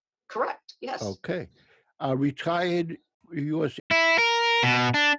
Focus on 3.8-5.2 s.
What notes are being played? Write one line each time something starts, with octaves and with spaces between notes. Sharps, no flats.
E4
A#4
B2
D4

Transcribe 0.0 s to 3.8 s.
correct. Yes. Okay. A retired U.S.